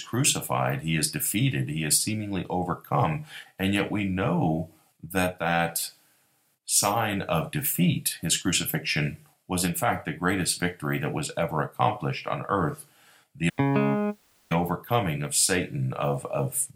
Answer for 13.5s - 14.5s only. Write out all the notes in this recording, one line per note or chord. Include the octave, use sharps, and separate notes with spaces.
C#3
G#3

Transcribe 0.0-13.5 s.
crucified, he is defeated, he is seemingly overcome, and yet we know that that sign of defeat, his crucifixion, was in fact the greatest victory that was ever accomplished on earth. The